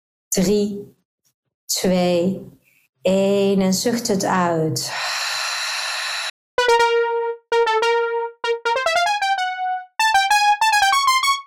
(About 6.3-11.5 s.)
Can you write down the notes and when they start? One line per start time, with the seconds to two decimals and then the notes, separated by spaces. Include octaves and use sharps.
6.58 B4
6.68 A#4
6.79 A#4
7.52 A#4
7.66 A4
7.82 A#4
8.44 A#4
8.65 A#4
8.76 C5
8.86 E5
8.95 F5
9.06 G#5
9.22 G5
9.38 F#5
9.99 A5
10.14 G5
10.30 G#5
10.61 A5
10.72 G#5
10.82 G5
10.92 C#6
11.07 C6
11.23 C#6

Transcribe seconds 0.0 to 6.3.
drie, twee, één. En zucht het uit.